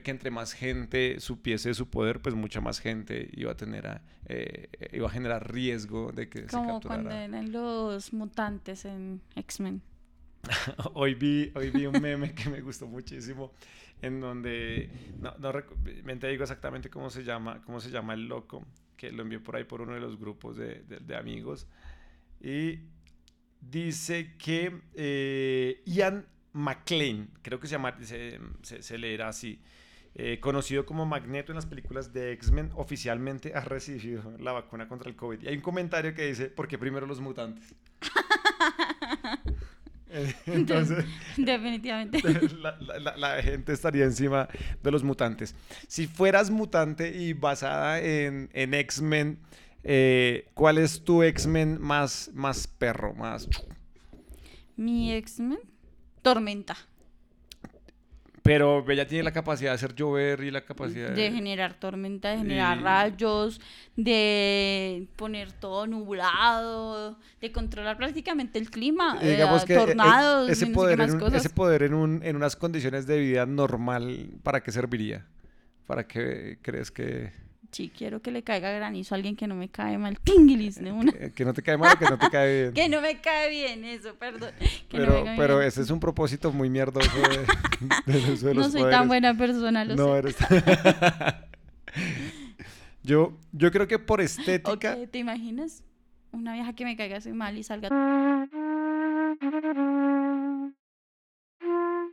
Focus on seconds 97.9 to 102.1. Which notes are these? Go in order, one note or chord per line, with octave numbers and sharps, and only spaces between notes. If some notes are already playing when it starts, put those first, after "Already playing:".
Already playing: C#4
D#4
C#4
D#4
D#4
C#4
F4